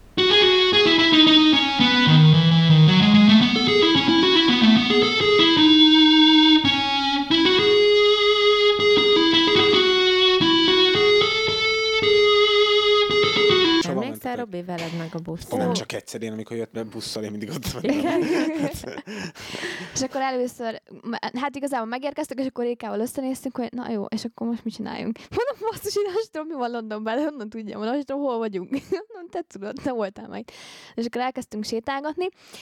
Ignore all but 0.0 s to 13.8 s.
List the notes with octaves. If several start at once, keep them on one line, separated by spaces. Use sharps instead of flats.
F#4
G#4
F#4
G#4
E4
E4
D#4
D#4
C#4
B3
D#3
E3
E3
D#3
F#3
G#3
G#3
A3
B3
A4
G#4
E4
C#4
E4
F#4
E4
B3
A3
B3
G#4
A4
G#4
E4
D#4
C#4
E4
F#4
G#4
G#4
G#4
E4
E4
G#4
F#4
G#4
F#4
E4
F#4
G#4
A4
A4
G#4
G#4
A4
G#4
F#4
E4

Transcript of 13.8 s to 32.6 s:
Sova Emlékszel? Robi, veled meg a busszal? Nem csak egyszer én, amikor jött be busszal, én mindig ott voltam. És akkor először, hát igazából megérkeztek, és akkor Rékával összenéztünk, hogy na jó, és akkor most mit csináljunk? Mondom, basszus, én azt tudom, mi van Londonban, de honnan tudjam, azt tudom, hol vagyunk. Mondom, te tudod, te voltál meg. És akkor elkezdtünk sétálgatni,